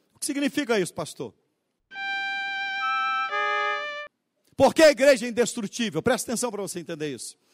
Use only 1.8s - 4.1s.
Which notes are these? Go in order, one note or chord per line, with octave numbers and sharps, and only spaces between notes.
G5
E6
G#4 D5